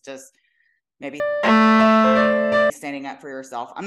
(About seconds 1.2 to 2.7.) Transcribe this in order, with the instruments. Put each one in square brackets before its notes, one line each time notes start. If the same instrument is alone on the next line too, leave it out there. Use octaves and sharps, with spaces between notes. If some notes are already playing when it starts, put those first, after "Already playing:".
Already playing: [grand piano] D5
[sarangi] A3
[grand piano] E5
C5
D5
D5